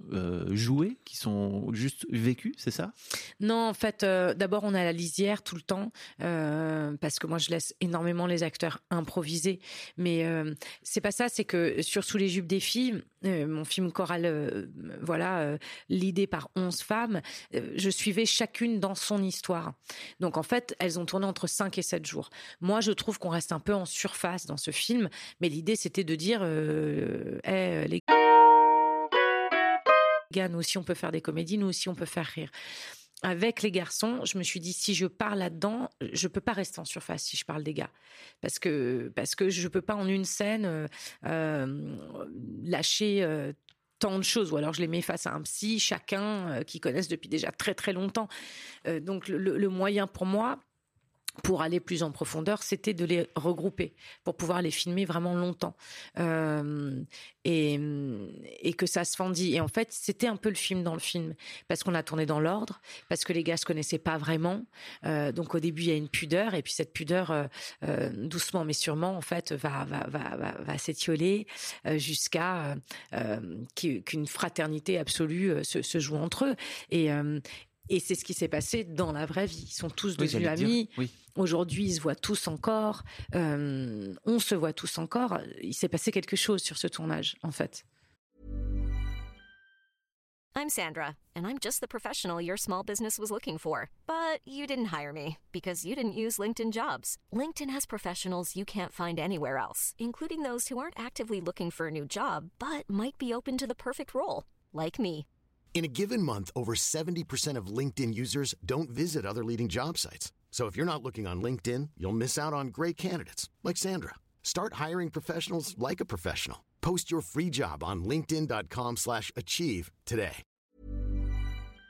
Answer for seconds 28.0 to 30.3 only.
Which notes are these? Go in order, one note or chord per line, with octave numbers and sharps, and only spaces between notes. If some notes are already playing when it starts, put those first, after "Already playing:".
D#4 F#4 A#4
F#4 B4 C#5
E4 F#4
C5 D#5